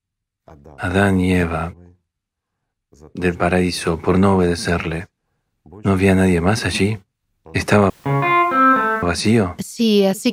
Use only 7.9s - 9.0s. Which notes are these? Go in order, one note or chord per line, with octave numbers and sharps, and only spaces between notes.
C#3
F4
C4
A3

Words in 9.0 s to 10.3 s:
vacío? Sí, así